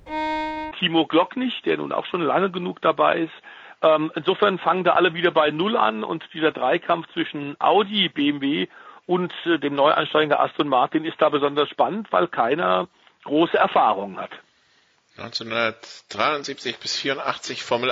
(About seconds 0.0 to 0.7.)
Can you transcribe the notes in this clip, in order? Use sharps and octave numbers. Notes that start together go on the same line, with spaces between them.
D#4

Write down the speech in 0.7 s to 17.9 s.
Timo Glock nicht, der nun auch schon lange genug dabei ist. Ähm, insofern fangen da alle wieder bei Null an und dieser Dreikampf zwischen Audi, BMW und äh, dem Neueinsteiger Aston Martin ist da besonders spannend, weil keiner große Erfahrungen hat. 1973 bis 84 Formel